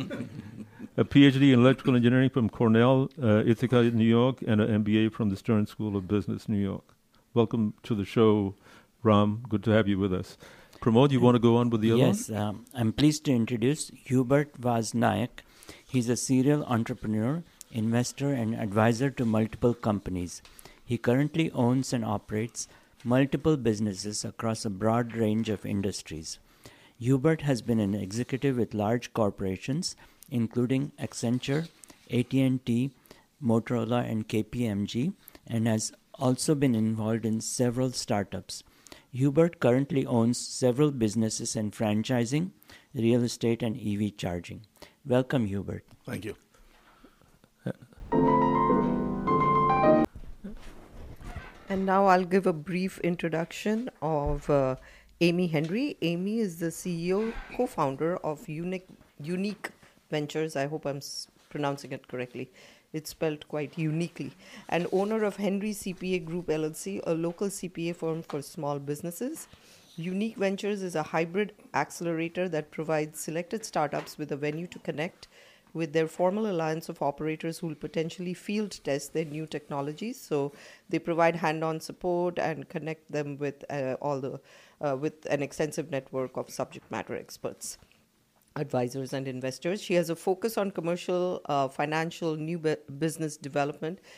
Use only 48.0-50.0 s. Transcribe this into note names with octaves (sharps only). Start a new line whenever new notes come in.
D3 F3 A3 C4 A#5
B5
A#5
C6
E3 G3 B3
F2 D3 F3 G#3 C6
C6
C6
G5
F3 A#3 D#4 D#5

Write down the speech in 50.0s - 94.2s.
And now I'll give a brief introduction of uh, Amy Henry. Amy is the CEO, co founder of Eunike, Eunike Ventures. I hope I'm pronouncing it correctly. It's spelled quite uniquely. And owner of Henry CPA Group LLC, a local CPA firm for small businesses. Eunike Ventures is a hybrid accelerator that provides selected startups with a venue to connect with their formal alliance of operators who will potentially field test their new technologies. So they provide hand-on support and connect them with uh, all the uh, with an extensive network of subject matter experts advisors and investors. She has a focus on commercial, uh, financial, new bu- business development